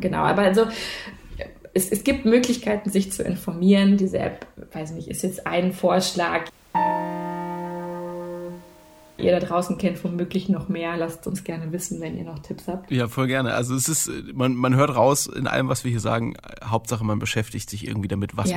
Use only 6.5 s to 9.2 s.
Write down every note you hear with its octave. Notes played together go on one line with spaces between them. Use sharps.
F3 D#4 A5 A#5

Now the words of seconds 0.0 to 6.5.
Genau, aber also es, es gibt Möglichkeiten, sich zu informieren. Diese App, weiß nicht, ist jetzt ein Vorschlag.